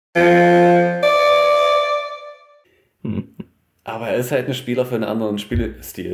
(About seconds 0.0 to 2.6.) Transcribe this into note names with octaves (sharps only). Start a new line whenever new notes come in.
F3
D5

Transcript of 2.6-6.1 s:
Hm. Aber er ist halt ein Spieler für einen anderen Spielstil.